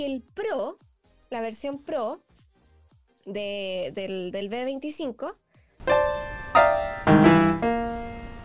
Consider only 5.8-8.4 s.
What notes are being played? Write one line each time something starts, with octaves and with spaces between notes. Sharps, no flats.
C5 D5 A5
D5 E5 F5 G5 A#5 D#6
C2 G#2 D#3
G2 E3 E4
A#3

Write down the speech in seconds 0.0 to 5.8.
el Pro, la versión Pro del, del B25,